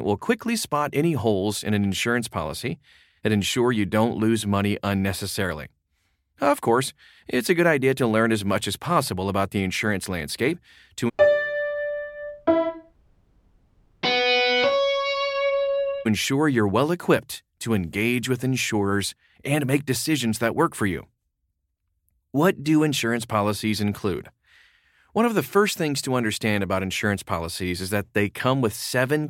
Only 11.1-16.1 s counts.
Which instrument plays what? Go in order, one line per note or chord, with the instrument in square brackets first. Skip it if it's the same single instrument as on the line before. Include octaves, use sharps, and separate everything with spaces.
[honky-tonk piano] D5
E4
[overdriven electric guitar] B3
C#5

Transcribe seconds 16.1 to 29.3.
ensure you're well equipped to engage with insurers and make decisions that work for you. What do insurance policies include? One of the first things to understand about insurance policies is that they come with seven